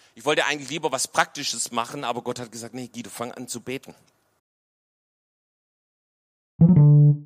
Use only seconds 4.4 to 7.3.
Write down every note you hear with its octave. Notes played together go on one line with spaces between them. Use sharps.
E3
F#3
D3